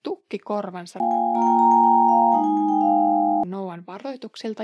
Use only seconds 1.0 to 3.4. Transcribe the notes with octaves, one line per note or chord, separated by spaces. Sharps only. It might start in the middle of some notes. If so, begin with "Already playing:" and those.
Already playing: A#3 F4 F5 G5 G#5
G#5
A#3 F4 A#5
G5
G#5
A#5
G#5
G5
F5
G#3 D#4 G#5
G#5
G#5
G5
F5